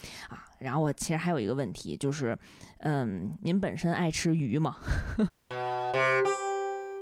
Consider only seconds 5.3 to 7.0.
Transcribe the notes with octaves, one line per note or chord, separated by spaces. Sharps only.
B2
C3
G4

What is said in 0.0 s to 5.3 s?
啊。然后我其实还有一个问题，就是，嗯，您本身爱吃鱼吗？